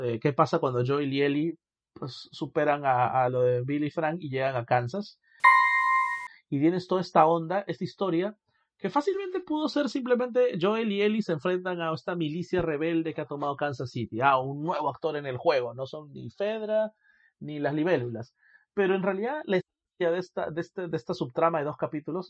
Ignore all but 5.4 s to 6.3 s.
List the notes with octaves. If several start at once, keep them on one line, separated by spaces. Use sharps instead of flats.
B5 C6 A#6 C7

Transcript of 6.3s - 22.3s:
Y tienes toda esta onda, esta historia, que fácilmente pudo ser simplemente Joel y Ellie se enfrentan a esta milicia rebelde que ha tomado Kansas City. Ah, un nuevo actor en el juego, no son ni Fedra ni las libélulas. Pero en realidad la historia de esta, de, este, de esta subtrama de dos capítulos